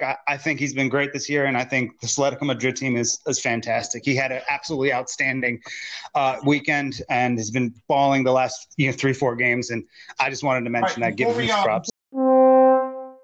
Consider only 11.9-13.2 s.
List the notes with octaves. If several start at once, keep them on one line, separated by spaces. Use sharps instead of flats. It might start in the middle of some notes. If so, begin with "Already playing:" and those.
C4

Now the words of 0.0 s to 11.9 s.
I, I think he's been great this year, and I think the Atletico Madrid team is, is fantastic. He had an absolutely outstanding uh, weekend and has been balling the last you know three, four games. And I just wanted to mention Right, that, give him his uh, props.